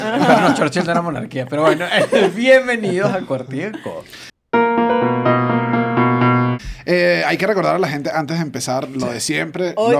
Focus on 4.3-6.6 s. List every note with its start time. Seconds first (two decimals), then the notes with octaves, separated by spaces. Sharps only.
4.53 A#3 A#4
4.78 A#3
4.90 B4
5.01 B2
5.25 B2 D#5
5.49 A#3
5.73 A#3
5.97 B2
6.21 B2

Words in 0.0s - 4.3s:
Pero no, Churchill no era monarquía. Pero bueno, bienvenidos al cuartico.